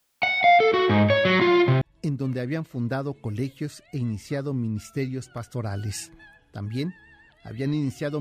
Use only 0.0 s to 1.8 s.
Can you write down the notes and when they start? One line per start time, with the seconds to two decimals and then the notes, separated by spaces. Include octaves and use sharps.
0.23 F#5
0.44 F5
0.60 A4
0.74 F#4
0.89 G#2
1.10 C#5
1.25 F#3
1.41 F4
1.68 C3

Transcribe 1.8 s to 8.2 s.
en donde habían fundado colegios e iniciado ministerios pastorales. También habían iniciado